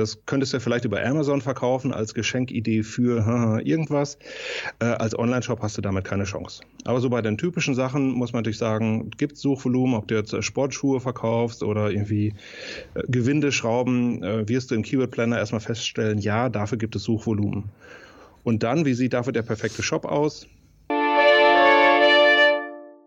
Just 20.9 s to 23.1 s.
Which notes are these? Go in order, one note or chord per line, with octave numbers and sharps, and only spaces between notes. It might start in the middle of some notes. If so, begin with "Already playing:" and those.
Already playing: D4 F4 A4
D5
C#5
D5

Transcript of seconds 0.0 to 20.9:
Das könntest du vielleicht über Amazon verkaufen als Geschenkidee für haha, irgendwas. Äh, als Online-Shop hast du damit keine Chance. Aber so bei den typischen Sachen muss man natürlich sagen, gibt Suchvolumen, ob du jetzt Sportschuhe verkaufst oder irgendwie äh, Gewindeschrauben, äh, wirst du im Keyword Planner erstmal feststellen, ja, dafür gibt es Suchvolumen. Und dann, wie sieht dafür der perfekte Shop aus?